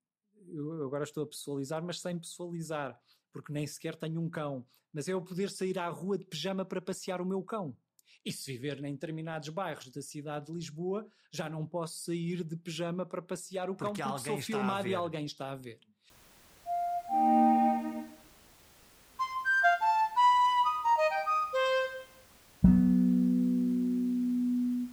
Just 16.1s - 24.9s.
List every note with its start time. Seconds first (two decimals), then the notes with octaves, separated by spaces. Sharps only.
16.66 F5
17.08 A#3 D#4 G5
19.19 C6
19.44 G6
19.63 F5
19.80 A5
20.16 B5
20.65 D#6
20.83 A#5
20.97 D#5
21.10 G5
21.25 D#6
21.53 C5
22.64 F#3 B3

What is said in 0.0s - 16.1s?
eu agora estou a pessoalizar, mas sem pessoalizar, porque nem sequer tenho um cão. Mas é eu poder sair à rua de pijama para passear o meu cão. E se viver em determinados bairros da cidade de Lisboa, já não posso sair de pijama para passear o cão porque, porque sou filmado e alguém está a ver.